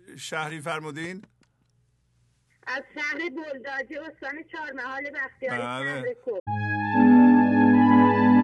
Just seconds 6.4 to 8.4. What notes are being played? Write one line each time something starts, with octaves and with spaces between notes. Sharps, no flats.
G#2 G#5
A5
G#3 B3 D4
A5
G#2 G#5
B5
G#3 B3 D4
A5